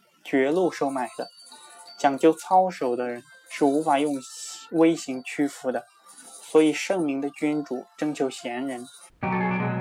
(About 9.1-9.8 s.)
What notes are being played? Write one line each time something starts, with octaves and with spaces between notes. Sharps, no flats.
B2 F#3 G4
A4
G#4
D4
B2 F#3 G#3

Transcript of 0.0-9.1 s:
绝路收买的，讲究操守的人是无法用威刑屈服的。所以，圣明的君主征求贤人，